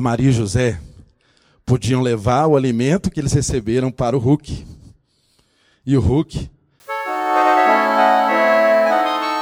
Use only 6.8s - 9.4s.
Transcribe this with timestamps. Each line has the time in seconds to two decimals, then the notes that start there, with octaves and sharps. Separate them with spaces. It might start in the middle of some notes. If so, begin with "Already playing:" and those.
6.88 A4 C#5
7.05 D#4 F#4 A4
7.35 C5 D#5
7.45 C5 D#5
7.56 C#5 E5
7.66 A3 C#4 E4 A4
7.98 D#5 F#5
8.27 A3 C4 E4 C#5 E5
8.86 G#5
8.90 D#4 A4 D#5 F#5
9.05 C6 D#6
9.21 C#6 E6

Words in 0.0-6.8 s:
Maria e José podiam levar o alimento que eles receberam para o Hulk. E o Hulk